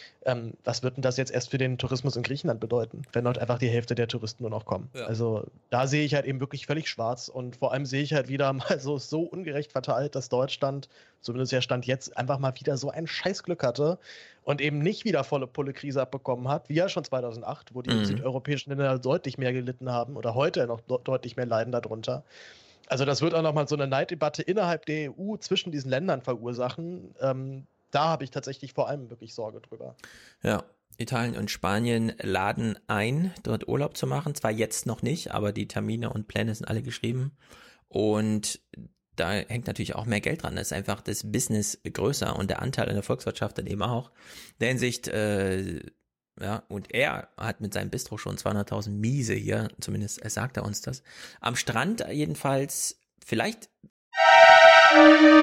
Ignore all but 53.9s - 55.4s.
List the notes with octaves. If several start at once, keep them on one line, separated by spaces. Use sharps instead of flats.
E5 F#5 G5 A#5
D#4 D5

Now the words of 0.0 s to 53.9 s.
Ähm, was wird denn das jetzt erst für den Tourismus in Griechenland bedeuten, wenn dort einfach die Hälfte der Touristen nur noch kommen? Ja. Also da sehe ich halt eben wirklich völlig schwarz und vor allem sehe ich halt wieder mal so, so ungerecht verteilt, dass Deutschland, zumindest der Stand jetzt, einfach mal wieder so ein Scheißglück hatte und eben nicht wieder volle Pulle Krise abbekommen hat, wie ja schon 2008, wo die mhm. südeuropäischen Länder deutlich mehr gelitten haben oder heute noch deutlich mehr leiden darunter. Also das wird auch nochmal so eine Neiddebatte innerhalb der EU zwischen diesen Ländern verursachen. Ähm, da habe ich tatsächlich vor allem wirklich Sorge drüber. Ja, Italien und Spanien laden ein, dort Urlaub zu machen. Zwar jetzt noch nicht, aber die Termine und Pläne sind alle geschrieben. Und da hängt natürlich auch mehr Geld dran. Da ist einfach das Business größer und der Anteil in der Volkswirtschaft dann eben auch. In der Hinsicht, äh, ja, und er hat mit seinem Bistro schon 200.000 Miese hier, zumindest er sagt er uns das. Am Strand jedenfalls, vielleicht